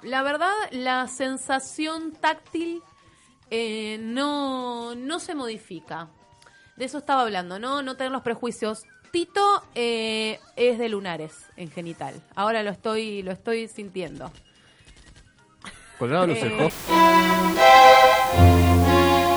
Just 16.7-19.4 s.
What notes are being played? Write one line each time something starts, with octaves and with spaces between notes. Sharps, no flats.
F#3 E4
C5 E5 G5 G#5
F2 E3 F4
C#4 F4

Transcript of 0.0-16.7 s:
La verdad, la sensación táctil eh, no, no se modifica. De eso estaba hablando, ¿no? No tener los prejuicios. Tito eh, es de lunares en genital. Ahora lo estoy, lo estoy sintiendo. Colorado Lusenhoff.